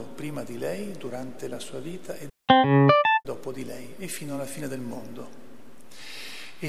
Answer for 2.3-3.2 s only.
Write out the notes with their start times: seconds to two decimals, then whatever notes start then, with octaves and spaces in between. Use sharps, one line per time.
2.50 C4
2.64 C#3
2.89 D5
3.05 A5